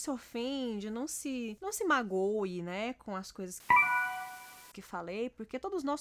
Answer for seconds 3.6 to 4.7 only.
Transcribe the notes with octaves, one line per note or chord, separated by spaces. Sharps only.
B5
D6
F#5